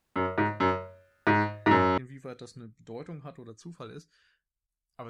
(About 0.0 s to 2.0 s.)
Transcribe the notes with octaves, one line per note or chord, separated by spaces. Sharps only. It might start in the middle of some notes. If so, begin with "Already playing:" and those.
F#2
G#2
F#2
G#2
G#2
F#2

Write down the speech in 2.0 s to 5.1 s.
inwieweit das eine Bedeutung hat oder Zufall ist, aber